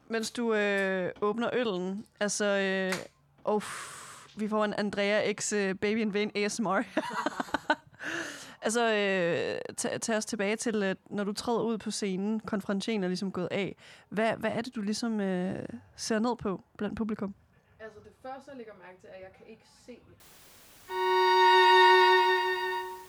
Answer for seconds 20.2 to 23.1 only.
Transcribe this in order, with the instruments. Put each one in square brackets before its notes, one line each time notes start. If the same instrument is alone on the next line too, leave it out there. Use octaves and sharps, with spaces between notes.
[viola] F#4 A#5